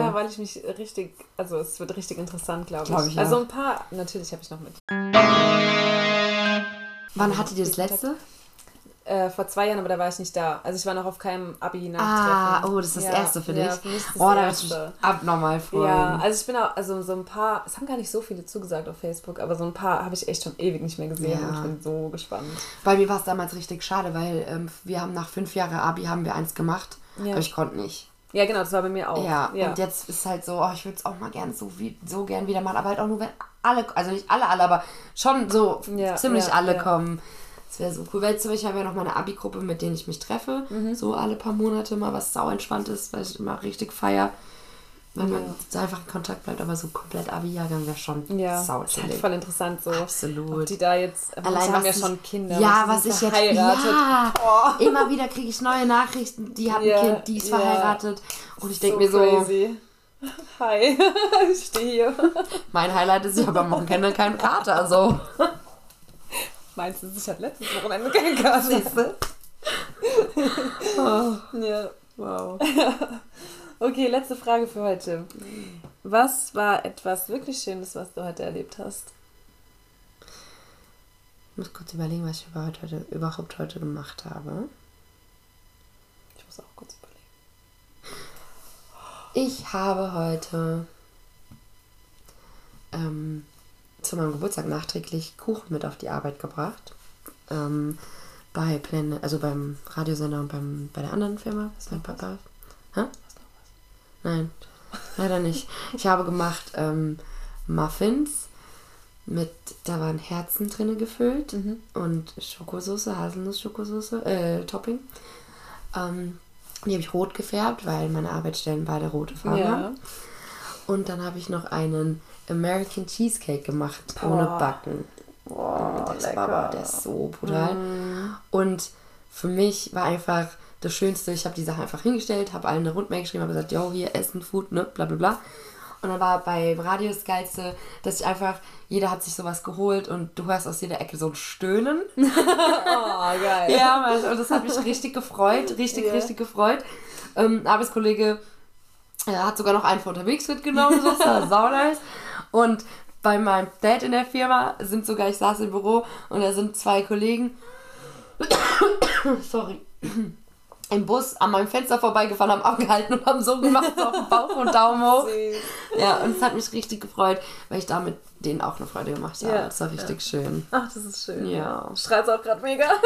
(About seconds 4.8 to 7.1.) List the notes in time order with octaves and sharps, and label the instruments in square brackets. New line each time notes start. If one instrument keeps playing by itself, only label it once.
[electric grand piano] G3 G#6
[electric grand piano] A2 C3 A3 [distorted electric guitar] G#3 [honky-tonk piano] E5 D6
[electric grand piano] D#3 B3
G6